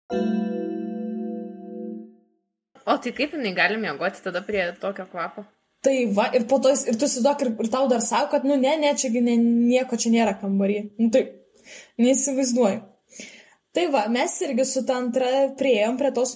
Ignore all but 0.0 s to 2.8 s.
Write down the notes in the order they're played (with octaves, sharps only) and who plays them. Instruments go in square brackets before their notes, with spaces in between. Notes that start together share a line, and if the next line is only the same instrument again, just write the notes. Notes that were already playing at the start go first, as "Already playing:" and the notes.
[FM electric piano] G3 A3 E4 F#4 B4 F5